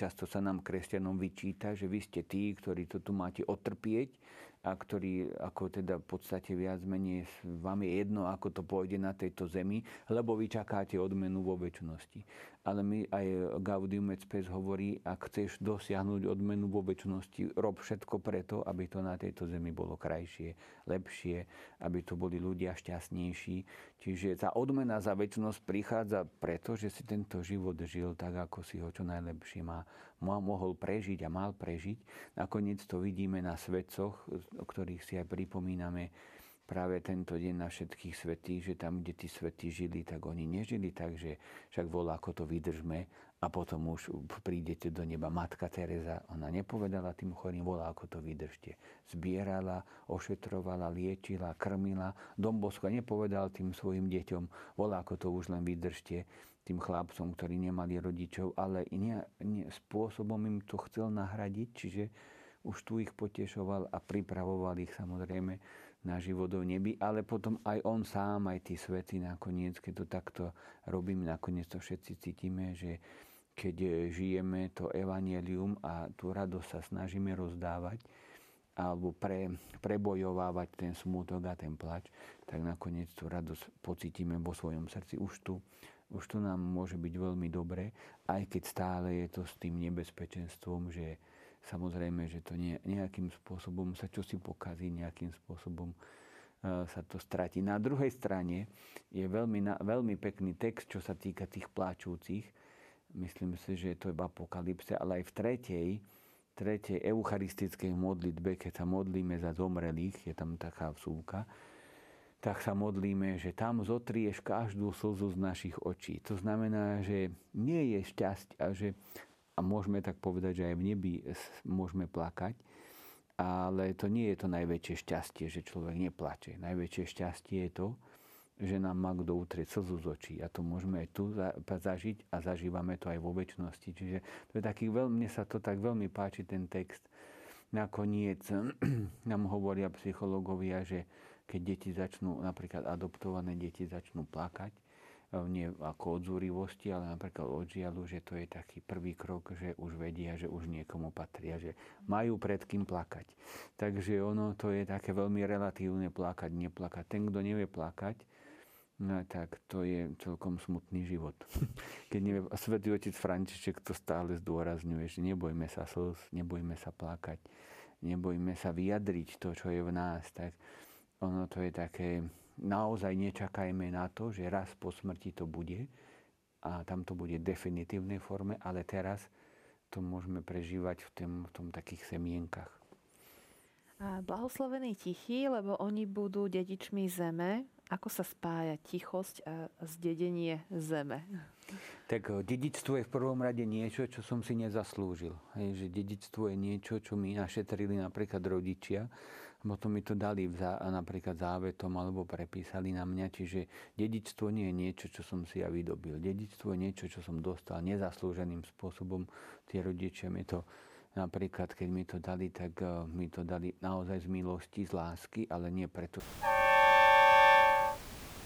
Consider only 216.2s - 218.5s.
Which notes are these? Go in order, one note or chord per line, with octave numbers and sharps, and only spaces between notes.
C#5 D5 G5 A5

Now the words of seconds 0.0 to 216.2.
často sa nám kresťanom vyčíta, že vy ste tí, ktorí to tu máte otrpieť a ktorý ako teda v podstate viac menej vám je jedno, ako to pôjde na tejto zemi, lebo vy čakáte odmenu vo väčšnosti. Ale my aj Gaudium et Spes hovorí, ak chceš dosiahnuť odmenu vo väčšnosti, rob všetko preto, aby to na tejto zemi bolo krajšie, lepšie, aby to boli ľudia šťastnejší. Čiže tá odmena za väčšnosť prichádza preto, že si tento život žil tak, ako si ho čo najlepšie má, mohol prežiť a mal prežiť. Nakoniec to vidíme na svetcoch, o ktorých si aj pripomíname práve tento deň na všetkých svetých, že tam, kde tí svetí žili, tak oni nežili tak, že však volá, ako to vydržme a potom už prídete do neba. Matka Teresa, ona nepovedala tým chorým, volá, ako to vydržte. Zbierala, ošetrovala, liečila, krmila. Dombosko nepovedal tým svojim deťom, volá, ako to už len vydržte tým chlapcom, ktorí nemali rodičov, ale nie, spôsobom im to chcel nahradiť, čiže už tu ich potešoval a pripravoval ich samozrejme na život v nebi, ale potom aj on sám, aj tí svety nakoniec, keď to takto robíme, nakoniec to všetci cítime, že keď žijeme to evanelium a tú radosť sa snažíme rozdávať, alebo pre, prebojovávať ten smútok a ten plač, tak nakoniec tú radosť pocítime vo svojom srdci. Už tu, už tu nám môže byť veľmi dobre, aj keď stále je to s tým nebezpečenstvom, že samozrejme, že to ne, nejakým spôsobom sa čosi pokazí, nejakým spôsobom e, sa to stratí. Na druhej strane je veľmi, veľmi pekný text, čo sa týka tých pláčúcich. Myslím si, že je to iba apokalypse, ale aj v tretej, tretej eucharistickej modlitbe, keď sa modlíme za zomrelých, je tam taká vsúka, tak sa modlíme, že tam zotrieš každú slzu z našich očí. To znamená, že nie je šťastie a že a môžeme tak povedať, že aj v nebi môžeme plakať, ale to nie je to najväčšie šťastie, že človek neplače. Najväčšie šťastie je to, že nám má kto utrieť slzu z očí. A to môžeme aj tu zažiť a zažívame to aj vo väčšnosti. Čiže to je taký veľmi, mne sa to tak veľmi páči, ten text. Nakoniec nám hovoria psychológovia, že keď deti začnú, napríklad adoptované deti začnú plakať, nie ako od zúrivosti, ale napríklad od žialu, že to je taký prvý krok, že už vedia, že už niekomu patria, že majú pred kým plakať. Takže ono to je také veľmi relatívne plakať, neplakať. Ten, kto nevie plakať, No tak to je celkom smutný život. Keď nevie, Svetý otec František to stále zdôrazňuje, že nebojme sa slz, nebojme sa plakať, nebojme sa vyjadriť to, čo je v nás. Tak ono to je také, naozaj nečakajme na to, že raz po smrti to bude a tam to bude v definitívnej forme, ale teraz to môžeme prežívať v tom, v tom takých semienkach. Blahoslovení tichí, lebo oni budú dedičmi zeme, ako sa spája tichosť a zdedenie zeme? Tak eh, dedičstvo je v prvom rade niečo, čo som si nezaslúžil. Hej, že dedičstvo je niečo, čo mi našetrili napríklad rodičia, potom mi to dali za, napríklad závetom alebo prepísali na mňa. Čiže dedičstvo nie je niečo, čo som si ja vydobil. Dedičstvo je niečo, čo som dostal nezaslúženým spôsobom. Tie rodičia mi to Napríklad, keď mi to dali, tak eh, mi to dali naozaj z milosti, z lásky, ale nie preto,